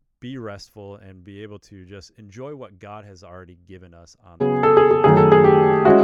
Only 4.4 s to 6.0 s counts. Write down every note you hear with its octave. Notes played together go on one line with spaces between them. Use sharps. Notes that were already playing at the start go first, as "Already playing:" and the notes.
Already playing: C#3 F#3 B3 G#4
A4
G#4
G#4
F#2 D#3 F#3 A3 C#4 G#4
A4
G#4
G4
G#3 C#4 E4 F#4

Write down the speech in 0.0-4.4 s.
be restful and be able to just enjoy what God has already given us on